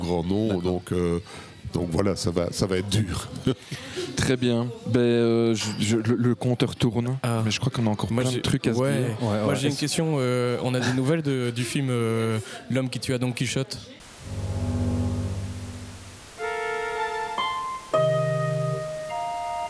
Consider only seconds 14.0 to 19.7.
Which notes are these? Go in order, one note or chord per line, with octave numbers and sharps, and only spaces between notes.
G1 E2
A4 A#4 F5
A5
C6
C3 D#3 D#5
F5 A#5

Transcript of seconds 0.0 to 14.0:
grands noms, donc, euh, donc voilà, ça va, ça va être dur. Très bien. Ben, euh, je- je- le, le compteur tourne. Ah. Mais je crois qu'on a encore Moi, plein de trucs à se dire. Ouais, Moi ouais. j'ai une question. euh, on a des nouvelles de- du film euh, L'homme qui tua Don Quichotte